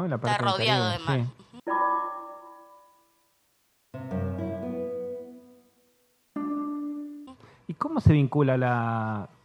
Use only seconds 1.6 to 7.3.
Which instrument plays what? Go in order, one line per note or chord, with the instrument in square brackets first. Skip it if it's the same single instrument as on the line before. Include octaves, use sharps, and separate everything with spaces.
[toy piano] E4 D5 G5 B5 D6
[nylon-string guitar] C3
F#2
E4
B3
[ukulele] D4